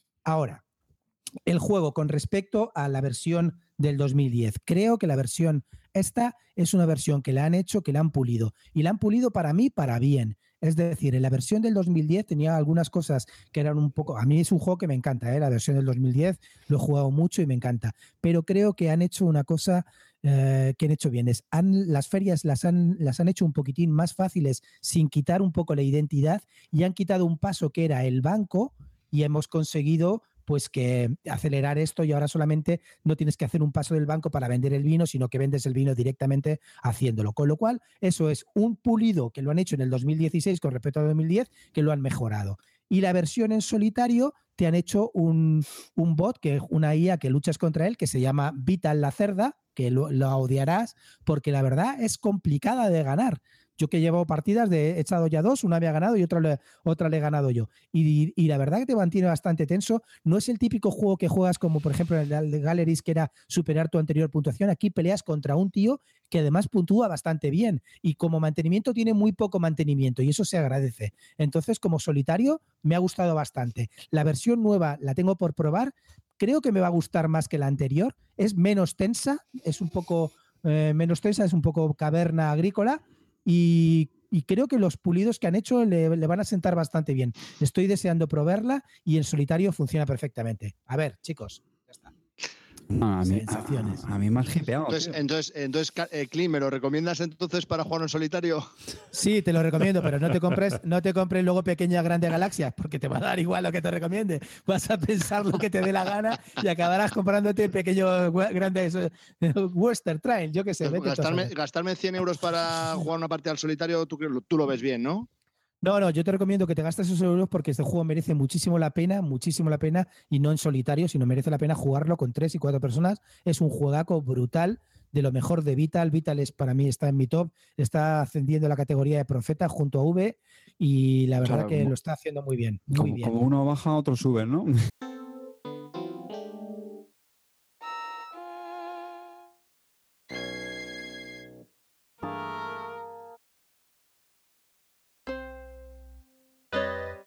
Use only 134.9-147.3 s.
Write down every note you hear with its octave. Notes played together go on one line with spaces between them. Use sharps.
B3 C4 A4
D3 B3
E3 F#3 B3 C4 F4
G#3 A3 D4 G4
A#5 E6
F4 G#5
B1 C#4 G#6 C7
G2 E3 A3 A#3 D4 G#4 A#4 A5
B1 C4 C5
F2 G3 C4 B4 C#5 D#5 A6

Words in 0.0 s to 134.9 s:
Ahora, el juego con respecto a la versión del 2010. Creo que la versión esta es una versión que la han hecho, que la han pulido. Y la han pulido para mí, para bien. Es decir, en la versión del 2010 tenía algunas cosas que eran un poco... A mí es un juego que me encanta, ¿eh? la versión del 2010 lo he jugado mucho y me encanta. Pero creo que han hecho una cosa eh, que han hecho bien. Es, han, las ferias las han, las han hecho un poquitín más fáciles sin quitar un poco la identidad y han quitado un paso que era el banco y hemos conseguido pues que acelerar esto y ahora solamente no tienes que hacer un paso del banco para vender el vino, sino que vendes el vino directamente haciéndolo. Con lo cual, eso es un pulido que lo han hecho en el 2016 con respecto al 2010, que lo han mejorado. Y la versión en solitario te han hecho un, un bot, que una IA que luchas contra él, que se llama Vital la Cerda, que lo, odiarás, porque la verdad es complicada de ganar. Yo que llevo partidas, de, he echado ya dos, una había ganado y otra le, otra le he ganado yo. Y, la verdad que te mantiene bastante tenso. No es el típico juego que juegas como, por ejemplo, en el de Galleries, que era superar tu anterior puntuación. Aquí peleas contra un tío que además puntúa bastante bien. Y como mantenimiento tiene muy poco mantenimiento y eso se agradece. Entonces, como solitario, me ha gustado bastante. La versión nueva la tengo por probar, Creo que me va a gustar más que la anterior. Es menos tensa, es un poco eh, menos tensa, es un poco caverna agrícola y, creo que los pulidos que han hecho le, le, van a sentar bastante bien. Estoy deseando probarla y en solitario funciona perfectamente. A ver, chicos, a, mí, sensaciones. A, mí hipeado. Entonces, entonces, entonces eh, ¿me lo recomiendas entonces para jugar en solitario? Sí, te lo recomiendo, pero no te compres, no te compres luego pequeña grande galaxia, porque te va a dar igual lo que te recomiende. Vas a pensar lo que te dé la gana y acabarás comprándote pequeño grande Western Trail, yo qué sé. gastarme, gastarme 100 euros para jugar una partida al solitario, tú, tú lo ves bien, ¿no? No, no, yo te recomiendo que te gastes esos euros porque este juego merece muchísimo la pena, muchísimo la pena, y no en solitario, sino merece la pena jugarlo con tres y cuatro personas. Es un juegaco brutal, de lo mejor de Vital. Vital es para mí está en mi top, está ascendiendo la categoría de profeta junto a V, y la verdad que lo está haciendo muy bien. Muy como, bien. como uno baja, otro sube, ¿no?